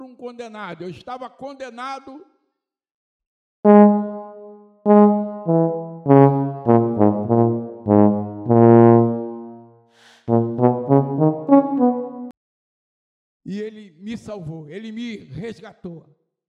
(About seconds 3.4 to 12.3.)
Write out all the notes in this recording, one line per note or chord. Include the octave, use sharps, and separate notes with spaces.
G#3
G#3
E3
C#3
A#2
G#2
A#2
G#2
A#2
A#2
B2
C#3
D#3
C#4
B3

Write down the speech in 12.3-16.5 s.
e Ele me salvou, Ele me resgatou,